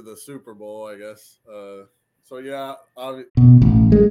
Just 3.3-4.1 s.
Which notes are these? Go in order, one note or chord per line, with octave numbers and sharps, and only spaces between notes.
B2
A1
G#3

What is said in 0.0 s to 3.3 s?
the Super Bowl, I guess. Uh, so yeah,